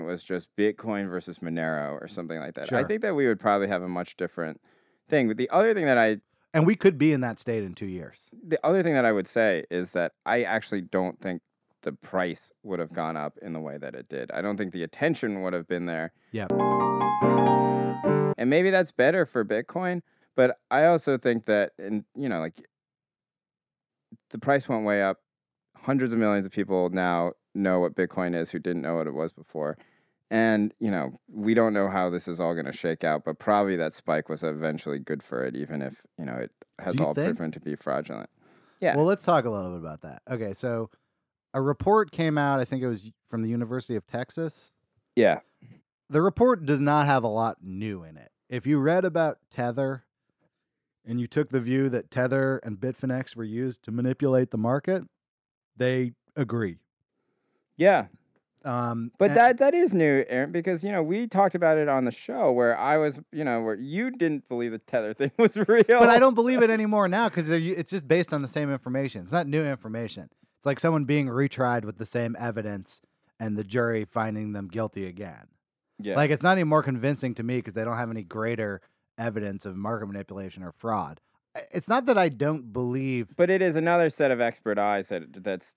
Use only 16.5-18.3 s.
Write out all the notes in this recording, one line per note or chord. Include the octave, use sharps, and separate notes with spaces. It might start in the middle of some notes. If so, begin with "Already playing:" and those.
Already playing: C3 G3 A#3 D4
G#5 C6
C6
A#5 D6
G#5 C6
C3 G3 A#3 D4 C6
A#5
G#5
G5 A#5
D3 G3 D4